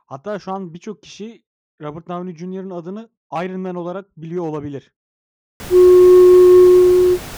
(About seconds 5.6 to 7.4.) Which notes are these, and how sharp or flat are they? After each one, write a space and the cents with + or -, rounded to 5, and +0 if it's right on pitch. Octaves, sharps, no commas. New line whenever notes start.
F#4 -35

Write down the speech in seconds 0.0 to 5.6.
Hatta şu an birçok kişi Robert Downey Jr.'ın adını Iron Man olarak biliyor olabilir.